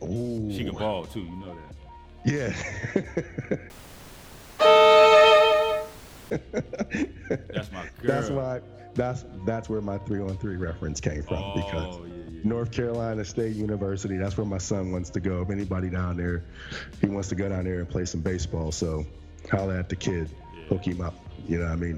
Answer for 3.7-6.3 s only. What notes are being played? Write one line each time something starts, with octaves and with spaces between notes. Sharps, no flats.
A4 D#5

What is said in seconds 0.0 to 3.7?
Oh, she can ball too, you know that. Yeah.